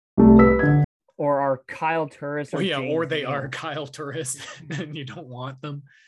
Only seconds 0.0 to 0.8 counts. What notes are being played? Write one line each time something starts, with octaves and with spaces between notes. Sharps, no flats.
C2 A3
B4 E6 B6
D3 G#6